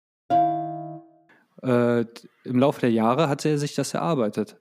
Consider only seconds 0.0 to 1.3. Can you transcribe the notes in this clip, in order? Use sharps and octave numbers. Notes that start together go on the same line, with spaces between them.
D#3 E4 F5